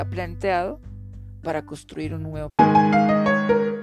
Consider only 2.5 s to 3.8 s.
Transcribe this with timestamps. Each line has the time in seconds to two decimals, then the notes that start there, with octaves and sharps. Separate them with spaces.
2.59 G#2 D#3 G#3 G#5
2.75 G#5
2.93 F5
3.09 D#5
3.26 C#5
3.49 A#4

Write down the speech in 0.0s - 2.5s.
ha planteado, para construir un nuevo